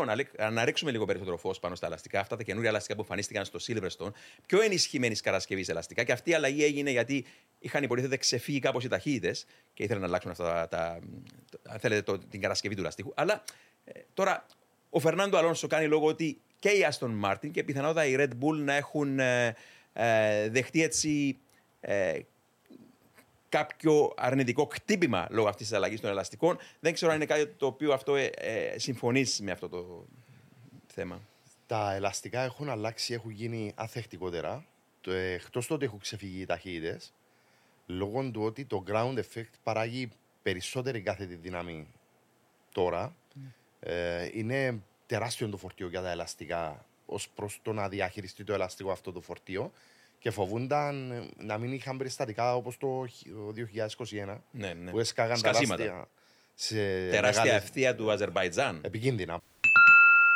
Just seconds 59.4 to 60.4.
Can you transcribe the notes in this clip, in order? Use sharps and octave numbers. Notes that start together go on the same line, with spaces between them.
E7
F6
E7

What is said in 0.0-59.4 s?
να, να ρίξουμε λίγο περισσότερο φως πάνω στα ελαστικά. Αυτά τα καινούργια ελαστικά που εμφανίστηκαν στο Silverstone, πιο ενισχυμένης κατασκευής ελαστικά. Και αυτή η αλλαγή έγινε γιατί είχαν υποτίθεται ξεφύγει κάπως οι ταχύτητες και ήθελαν να αλλάξουν αυτά τα, τα, αν θέλετε, το, την κατασκευή του ελαστικού. Αλλά ε, τώρα, ο Φερνάντο Αλόνσο κάνει λόγο ότι και η Άστον Μάρτιν και πιθανότατα η Red Bull να έχουν ε, ε, δεχτεί έτσι κάποιο αρνητικό χτύπημα λόγω αυτής της αλλαγής των ελαστικών. Δεν ξέρω αν είναι κάτι το οποίο αυτό ε, ε, συμφωνείς με αυτό το θέμα. Τα ελαστικά έχουν αλλάξει, έχουν γίνει αθεκτικότερα. Εκτός του ότι έχουν ξεφύγει οι ταχύτητες, λόγω του ότι το ground effect παράγει περισσότερη κάθετη δύναμη τώρα. Ε, είναι τεράστιο το φορτίο για τα ελαστικά ως προς το να διαχειριστεί το ελαστικό αυτό το φορτίο και φοβούνταν να μην είχαν περιστατικά όπως το 2021 ναι, ναι. που έσκαγαν τεράστια. Σε τεράστια μεγάλη... ευθεία του Αζερβαϊτζάν. Επικίνδυνα,